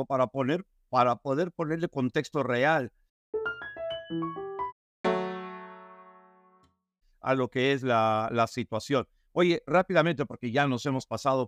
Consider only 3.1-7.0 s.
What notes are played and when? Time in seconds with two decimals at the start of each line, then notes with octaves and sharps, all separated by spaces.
3.34 A4
3.46 F6
3.62 G#6
3.77 E5
3.90 F#7
4.10 E3
4.22 C#6
4.36 G4
4.59 B5
5.04 F#3 A3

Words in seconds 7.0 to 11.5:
a lo que es la, la situación. Oye, rápidamente, porque ya nos hemos pasado